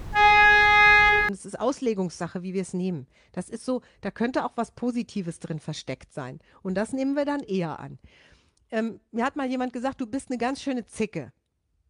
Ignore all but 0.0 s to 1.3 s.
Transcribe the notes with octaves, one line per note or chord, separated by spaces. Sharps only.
G#4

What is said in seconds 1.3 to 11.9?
es ist Auslegungssache, wie wir es nehmen. Das ist so, da könnte auch was Positives drin versteckt sein. Und das nehmen wir dann eher an. Ähm, mir hat mal jemand gesagt, du bist eine ganz schöne Zicke.